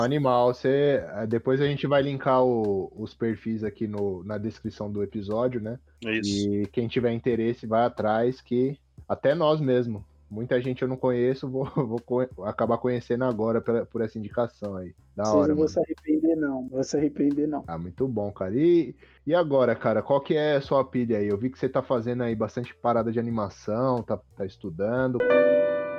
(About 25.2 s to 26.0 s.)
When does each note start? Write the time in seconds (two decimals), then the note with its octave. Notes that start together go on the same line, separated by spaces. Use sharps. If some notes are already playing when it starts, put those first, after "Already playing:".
Already playing: B4
25.30 D5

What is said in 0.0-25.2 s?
animal. Você... Depois a gente vai linkar o, os perfis aqui no, na descrição do episódio, né? Isso. E quem tiver interesse, vai atrás, que até nós mesmo Muita gente eu não conheço, vou, vou acabar conhecendo agora pela, por essa indicação aí. Da Vocês hora. Não vou se arrepender, não. Não vou se arrepender, não. Ah, muito bom, cara. E, e agora, cara, qual que é a sua pilha aí? Eu vi que você tá fazendo aí bastante parada de animação, tá, tá estudando.